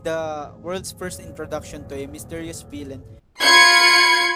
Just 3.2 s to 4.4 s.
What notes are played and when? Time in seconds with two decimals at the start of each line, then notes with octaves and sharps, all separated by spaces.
3.40 F4 B5 G#6 C7 C#7